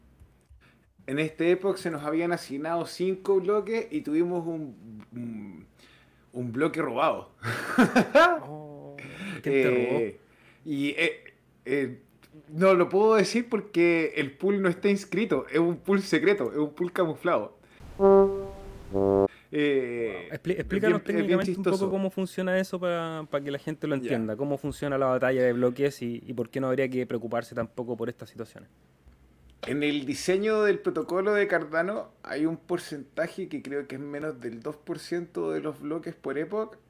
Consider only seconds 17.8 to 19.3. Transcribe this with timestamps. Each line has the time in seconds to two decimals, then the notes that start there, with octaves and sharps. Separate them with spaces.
18.01 G3
18.93 G2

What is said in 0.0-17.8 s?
En este epoch se nos habían asignado 5 bloques y tuvimos un, un, bloque robado. Oh, ¿Qué te robó? Eh, y eh, eh, no lo puedo decir porque el pool no está inscrito, es un pool secreto, es un pool camuflado.